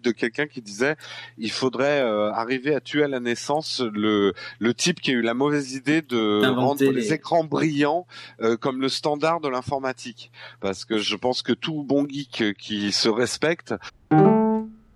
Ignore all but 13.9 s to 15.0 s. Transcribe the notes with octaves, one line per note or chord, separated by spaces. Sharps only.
D#3
G3
A3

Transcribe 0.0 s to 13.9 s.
de quelqu'un qui disait il faudrait euh, arriver à tuer à la naissance le, le type qui a eu la mauvaise idée de rendre les... écrans brillants euh, comme le standard de l'informatique. Parce que je pense que tout bon geek qui se respecte